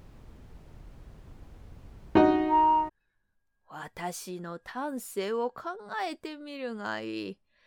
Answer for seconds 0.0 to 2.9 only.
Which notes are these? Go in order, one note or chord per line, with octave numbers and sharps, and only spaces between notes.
D#4 F#4 D#5
A#5